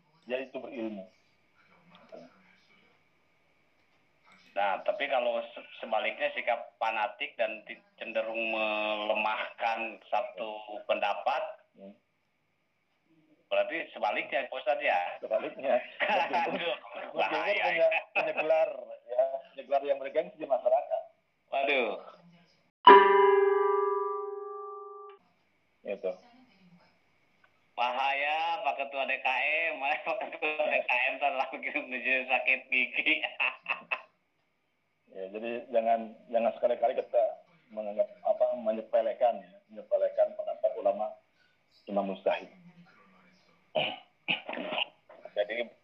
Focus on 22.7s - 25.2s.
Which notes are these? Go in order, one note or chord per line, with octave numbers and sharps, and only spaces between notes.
G4 G#4 B5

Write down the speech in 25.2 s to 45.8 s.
Gitu. bahaya Pak Ketua DKM, Pak Ketua DKM telah menuju sakit gigi. Ya, jadi jangan jangan sekali-kali kita menganggap apa menyepelekan ya, menyepelekan pendapat ulama Imam Mustahid. Jadi